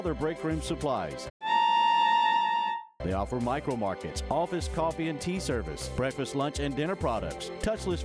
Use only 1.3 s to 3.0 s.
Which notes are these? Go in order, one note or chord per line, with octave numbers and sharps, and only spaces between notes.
A5 A#5